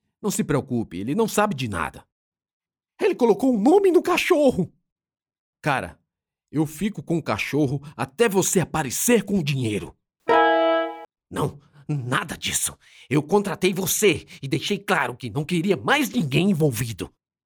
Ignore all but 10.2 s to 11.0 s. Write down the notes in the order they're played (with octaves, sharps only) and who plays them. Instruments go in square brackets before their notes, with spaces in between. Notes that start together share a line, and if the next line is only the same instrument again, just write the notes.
[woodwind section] E4 [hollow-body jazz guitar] A#4 F5 G#5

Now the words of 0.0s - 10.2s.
Não se preocupe, ele não sabe de nada. Ele colocou o um nome no cachorro. Cara, eu fico com o cachorro até você aparecer com o dinheiro.